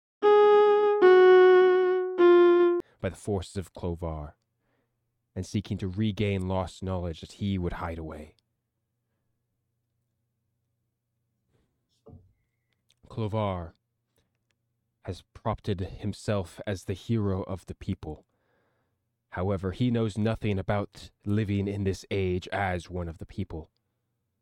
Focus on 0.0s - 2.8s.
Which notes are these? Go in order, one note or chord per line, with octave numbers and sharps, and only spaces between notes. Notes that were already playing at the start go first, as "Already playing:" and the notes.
G#4
F#4
F4